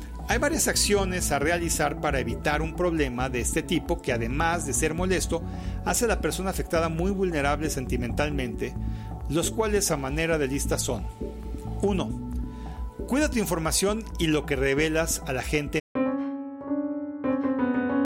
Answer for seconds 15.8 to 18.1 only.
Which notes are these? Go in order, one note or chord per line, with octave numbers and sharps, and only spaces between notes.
C4
C#4
C#4
D4
C4
C#4
C4
B3
B3
C#4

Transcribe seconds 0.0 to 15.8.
hay varias acciones a realizar para evitar un problema de este tipo que además de ser molesto, hace a la persona afectada muy vulnerable sentimentalmente, los cuales a manera de lista son 1. Cuida tu información y lo que revelas a la gente